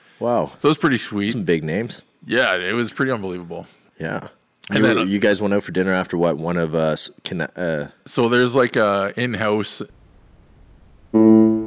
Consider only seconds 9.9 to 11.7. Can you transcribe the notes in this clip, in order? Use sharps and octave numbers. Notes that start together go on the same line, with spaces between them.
A2